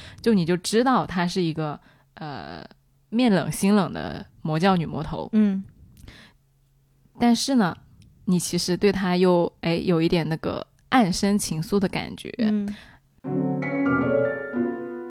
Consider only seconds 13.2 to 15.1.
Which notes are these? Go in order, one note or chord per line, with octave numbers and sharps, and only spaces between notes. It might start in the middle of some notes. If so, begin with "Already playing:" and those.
D3 F#3 C4
C#4 B4 B6 C#7
F1 B2 A#3 D6 F6
G#4 A4 C#5 D5
A6
B3 F4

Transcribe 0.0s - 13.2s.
就你就知道她是一个呃面冷心冷的魔教女魔头。嗯但是呢，你其实对她又哎有一点那个暗生情愫的感觉。嗯